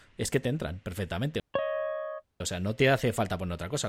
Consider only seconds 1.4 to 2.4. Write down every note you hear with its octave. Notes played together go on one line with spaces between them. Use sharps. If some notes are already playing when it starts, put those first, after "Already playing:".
C#5 D#5